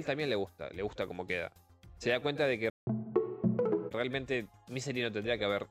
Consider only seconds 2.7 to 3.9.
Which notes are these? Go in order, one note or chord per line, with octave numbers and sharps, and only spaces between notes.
B2 A3
F#4 A4
B2 F#3 A3
B4
A4
E4 G#4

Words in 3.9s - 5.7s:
realmente Misery no tendría que haber